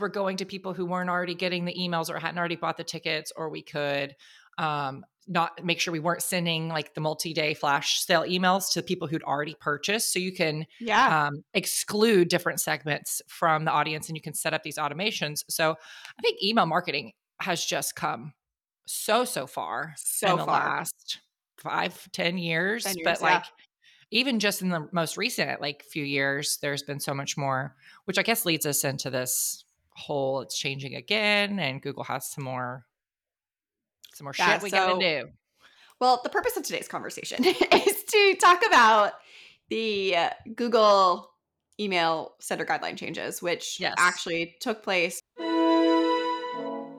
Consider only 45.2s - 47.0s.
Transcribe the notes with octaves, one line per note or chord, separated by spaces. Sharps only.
E4 A4 B4 B5
E3 A#3 C#4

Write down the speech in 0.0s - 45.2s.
were going to people who weren't already getting the emails or hadn't already bought the tickets or we could um, not make sure we weren't sending like the multi-day flash sale emails to people who'd already purchased so you can yeah um, exclude different segments from the audience and you can set up these automations so i think email marketing has just come so so far so in the far. last five, ten years. 10 years but like even just in the most recent like few years, there's been so much more, which I guess leads us into this whole it's changing again and Google has some more some more yeah, shit we so, gotta do. Well, the purpose of today's conversation is to talk about the uh, Google email sender guideline changes, which yes. actually took place